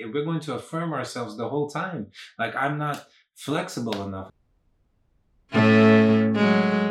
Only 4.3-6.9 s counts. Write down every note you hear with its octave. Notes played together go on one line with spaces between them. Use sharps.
A2 A3 C#4
F#3 G#3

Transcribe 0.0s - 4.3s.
And we're going to affirm ourselves the whole time. Like I'm not flexible enough.